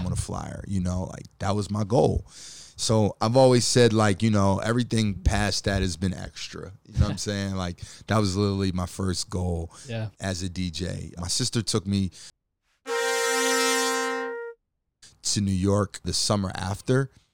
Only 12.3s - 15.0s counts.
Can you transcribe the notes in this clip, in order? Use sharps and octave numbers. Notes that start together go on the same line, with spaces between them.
C4 A#4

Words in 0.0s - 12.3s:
name on a flyer. You know, like that was my goal. So I've always said like, you know, everything past that has been extra. You know what I'm saying? Like that was literally my first goal Yeah. as a DJ. My sister took me